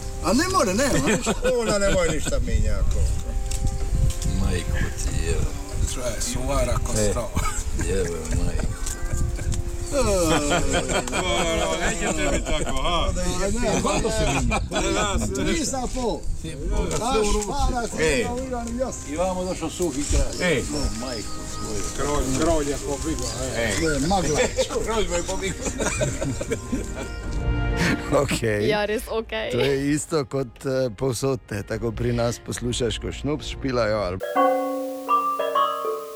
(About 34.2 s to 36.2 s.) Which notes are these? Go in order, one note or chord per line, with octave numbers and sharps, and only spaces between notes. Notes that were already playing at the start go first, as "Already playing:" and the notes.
B4 D5
C#4 C5 F#5 B5 C#6
A#4 B5 D6
A#4 D5 D#5 B5
D5 C6 C#6 D#6 E6
A4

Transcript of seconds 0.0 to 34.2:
A ne more, ne. Ona ne može ništa minjako. Majko ti je. Traje, suvara ko strava. Jebe, majko. Nećete mi tako, ha? Koliko se minja? Tri sa pol. Naš para, Ej. I vamo došao suhi kraj. Ej. majko svoju. Krolj, je pobigla. Ej. Magla. Krolj je pobigla. Okay. Ja, res ok. To je isto kot uh, povsod, ne, tako pri nas poslušaš, ko šnup špilajo ali